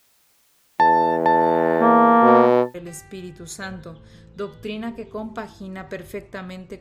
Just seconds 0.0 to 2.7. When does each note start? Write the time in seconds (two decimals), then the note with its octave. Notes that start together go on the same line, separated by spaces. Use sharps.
0.80 E2 A5
1.26 A5
1.81 A#3
2.23 B2